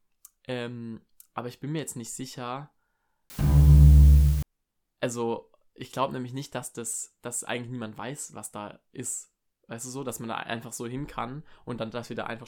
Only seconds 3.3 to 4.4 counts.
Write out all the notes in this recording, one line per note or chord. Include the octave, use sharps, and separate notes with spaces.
C#2 D3